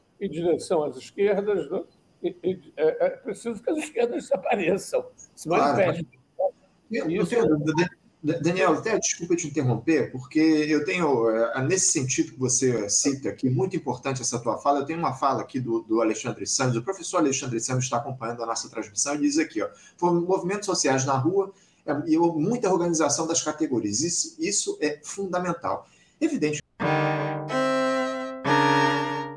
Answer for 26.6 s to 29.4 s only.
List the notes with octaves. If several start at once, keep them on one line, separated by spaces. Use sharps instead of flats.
D3 D#3 G3
C4 E5
C#3 D4 A#4 A#5